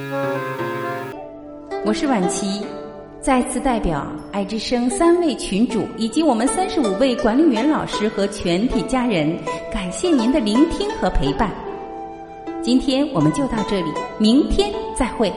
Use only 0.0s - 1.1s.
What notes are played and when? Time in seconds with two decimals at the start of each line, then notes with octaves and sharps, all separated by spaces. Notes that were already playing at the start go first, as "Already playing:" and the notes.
Already playing: C#3
0.11 C#4
0.23 C3
0.34 C5
0.58 A#2 C5
0.83 F4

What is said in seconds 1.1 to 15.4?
我是晚琪，再次代表爱之声三位群主以及我们三十五位管理员老师和全体家人，感谢您的聆听和陪伴。今天我们就到这里，明天再会。